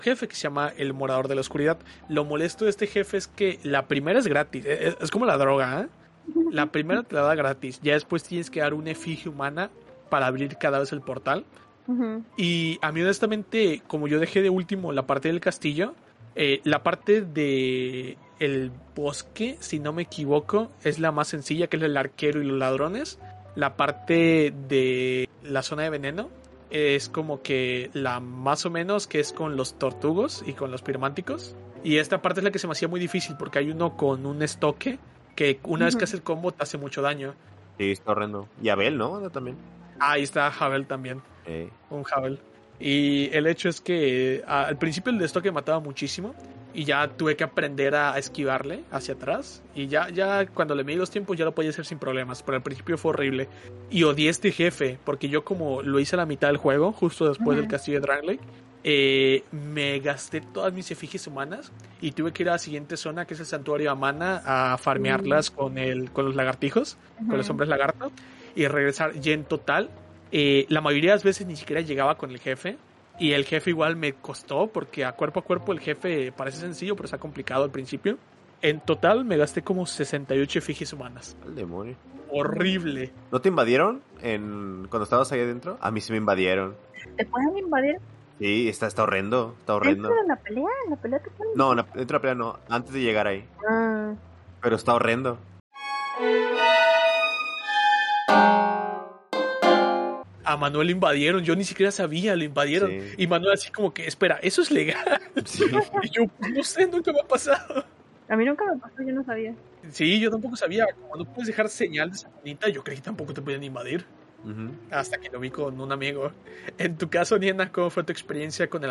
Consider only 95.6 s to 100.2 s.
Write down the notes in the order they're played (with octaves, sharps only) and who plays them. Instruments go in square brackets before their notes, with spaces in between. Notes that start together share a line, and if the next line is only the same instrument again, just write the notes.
[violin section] G#5 C#6
B3 A4 B4
E5 A5 A#5 D#6 F#6
D#6
G#5 G6 A6
[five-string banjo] F#3 G#3 G4
C5
G#3 C4 F4 D5 F5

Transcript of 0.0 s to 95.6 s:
jefe que se llama el Morador de la Oscuridad. Lo molesto de este jefe es que la primera es gratis, eh, es, es como la droga, ¿eh? La primera te la da gratis, ya después tienes que dar una efigie humana para abrir cada vez el portal. Y a mí honestamente, como yo dejé de último la parte del castillo, eh, la parte de el bosque, si no me equivoco, es la más sencilla, que es el arquero y los ladrones. La parte de la zona de veneno es como que la más o menos que es con los tortugos y con los pirománticos. Y esta parte es la que se me hacía muy difícil porque hay uno con un estoque que una vez que hace el combo te hace mucho daño. Sí, está horrendo. Y Abel, ¿no? También. Ahí está Havel también. Eh, un Havel. Y el hecho es que eh, al principio el de esto que mataba muchísimo y ya tuve que aprender a esquivarle hacia atrás. Y ya ya cuando le medí los tiempos ya lo podía hacer sin problemas, pero al principio fue horrible. Y odié este jefe porque yo como lo hice a la mitad del juego, justo después del castillo de Drang eh, me gasté todas mis efigies humanas y tuve que ir a la siguiente zona que es el santuario Amana a farmearlas con el con los lagartijos, con los hombres lagarto y regresar. Y en total eh, la mayoría de las veces ni siquiera llegaba con el jefe. Y el jefe igual me costó porque a cuerpo a cuerpo el jefe parece sencillo, pero está complicado al principio. En total me gasté como 68 efigies humanas. al demonio. Horrible. ¿No te invadieron en cuando estabas ahí adentro? A mí sí me invadieron. ¿Te pueden invadir Sí, está, está horrendo. Está horrendo. dentro de la pelea? ¿En la pelea te pueden No, dentro de la pelea no. Antes de llegar ahí. Ah, Pero está horrendo.